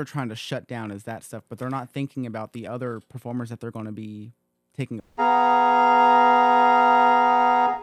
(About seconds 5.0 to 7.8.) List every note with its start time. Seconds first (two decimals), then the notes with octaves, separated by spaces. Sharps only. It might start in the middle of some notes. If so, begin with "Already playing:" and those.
5.18 B3 G#4 F5 A#5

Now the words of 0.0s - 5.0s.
trying to shut down is that stuff. But they're not thinking about the other performers that they're going to be taking